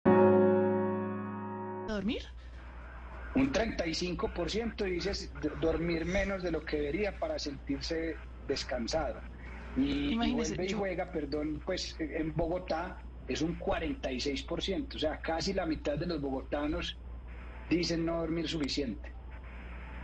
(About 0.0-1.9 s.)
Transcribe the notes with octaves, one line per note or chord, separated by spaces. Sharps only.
G#2 F#3 C#4 F#4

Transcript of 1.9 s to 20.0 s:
dormir? Un 35% dice dormir menos de lo que debería para sentirse descansado. Y, vuelve y juega, perdón, pues en Bogotá es un 46%, o sea, casi la mitad de los bogotanos dicen no dormir suficiente.